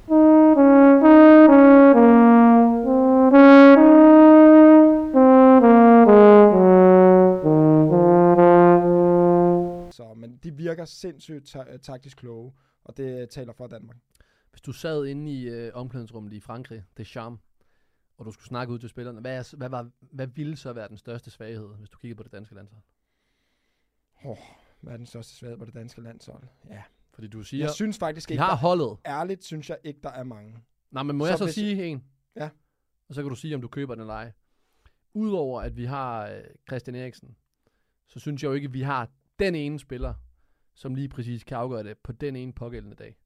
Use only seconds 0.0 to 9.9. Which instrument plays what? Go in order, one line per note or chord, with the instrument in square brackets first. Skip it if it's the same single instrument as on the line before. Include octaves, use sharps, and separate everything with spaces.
[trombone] D#4
C#4
D#4
C#4
A#3
C4
C#4
D#4
C4
A#3
G#3
F#3
D#3
F3
F3
F3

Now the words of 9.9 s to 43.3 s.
Så, men de virker sindssygt ta- taktisk kloge, og det taler for Danmark. Hvis du sad inde i øh, omklædningsrummet i Frankrig, det charme, og du skulle snakke ud til spillerne, hvad, er, hvad, var, hvad ville så være den største svaghed, hvis du kiggede på det danske landshold? Oh, hvad er den største svaghed på det danske landshold? Ja. Fordi du siger, jeg synes faktisk ikke, har der, holdet. ærligt synes jeg ikke, der er mange. Nej, men må Så jeg så hvis- sige en? Ja. Og så kan du sige, om du køber den eller ej. Udover at vi har øh, Christian Eriksen, så synes jeg jo ikke, at vi har den ene spiller, som lige præcis kan afgøre det på den ene pågældende dag.